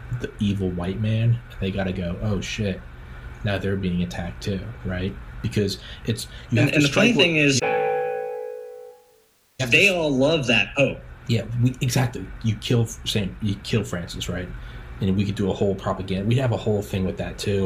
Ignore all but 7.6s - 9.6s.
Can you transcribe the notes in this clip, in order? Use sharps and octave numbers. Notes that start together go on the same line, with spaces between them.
A4 B4 C#5 G5 G#5